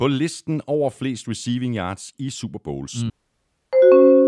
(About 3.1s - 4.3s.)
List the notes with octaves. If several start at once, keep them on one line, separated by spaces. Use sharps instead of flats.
C5
F#4
C#4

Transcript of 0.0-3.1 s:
på listen over flest receiving yards i Super Bowls mm.